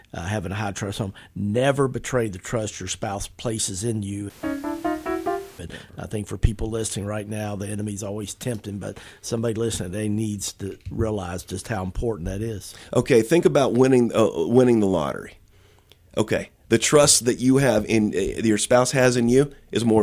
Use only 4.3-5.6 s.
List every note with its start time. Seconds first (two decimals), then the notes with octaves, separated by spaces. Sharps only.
4.43 C#4 D#4
4.64 D4 E4
4.84 D#4 F4
5.06 E4 F#4
5.26 F4 G4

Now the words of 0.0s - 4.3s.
uh, having a high trust home, never betray the trust your spouse places in you.